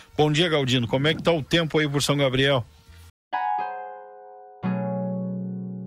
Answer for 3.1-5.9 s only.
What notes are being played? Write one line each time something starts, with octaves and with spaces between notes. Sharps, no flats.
F#5 G#5 A#5 B5 G#6
G#4 C5
B2 F#3 A3 C#4 G#4